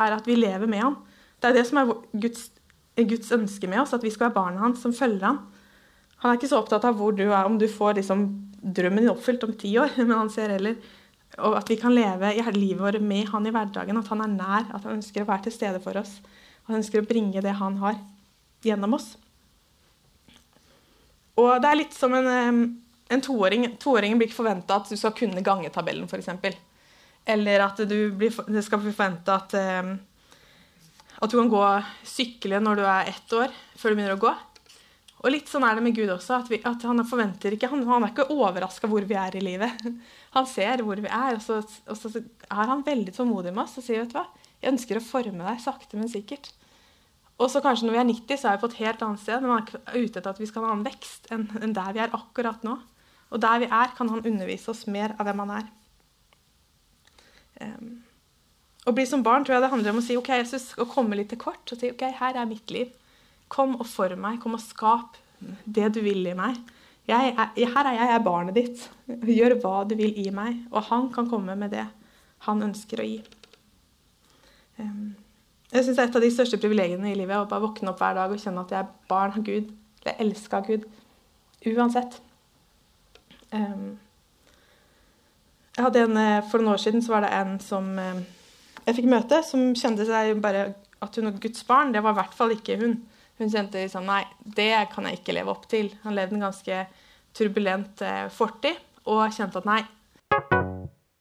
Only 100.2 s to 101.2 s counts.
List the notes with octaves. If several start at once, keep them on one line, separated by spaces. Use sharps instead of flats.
G#4 C#5
F#2 F#4 B4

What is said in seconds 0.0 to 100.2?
er at vi lever med ham. Det er det som er Guds, Guds ønske med oss, at vi skal være barna hans som følger ham. Han er ikke så opptatt av hvor du er, om du får liksom drømmen din oppfylt om ti år, men han ser heller og at vi kan leve i livet vårt med han i hverdagen. At han er nær, at han ønsker å være til stede for oss. At han ønsker å bringe det han har, gjennom oss. Og det er litt som en, en toåring. Toåringen blir ikke forventa at du skal kunne gangetabellen, f.eks. Eller at du blir, det skal bli forventa at, at du kan gå sykle når du er ett år, før du begynner å gå. Og litt sånn er det med Gud også. At, vi, at Han forventer ikke, han, han er ikke overraska hvor vi er i livet. Han ser hvor vi er, og så, og så er han veldig tålmodig med oss og sier vet du hva, jeg ønsker å forme deg sakte, men sikkert. Og så kanskje når vi er 90, så er vi på et helt annet sted. Men han er ute etter at vi skal ha en vekst enn, enn der vi er akkurat nå. Og der vi er, kan han undervise oss mer av hvem han er. Um, å bli som barn tror jeg det handler om å si ok, Jesus, å komme litt til kort og si ok, her er mitt liv. Kom og form meg. Kom og skap det du vil i meg. Er, her er jeg, jeg er barnet ditt. Gjør hva du vil i meg. Og han kan komme med det han ønsker å gi. Jeg syns et av de største privilegiene i livet er å bare våkne opp hver dag og kjenne at jeg er barn av Gud. Jeg elsker av Gud. Uansett. Jeg hadde en, eh, For noen år siden så var det en som jeg fikk møte, som kjente seg bare at hun var Guds barn. Det var i hvert fall ikke hun. Hun kjente liksom Nei, det kan jeg ikke leve opp til. Han levde en ganske turbulent eh, fortid og kjente at nei,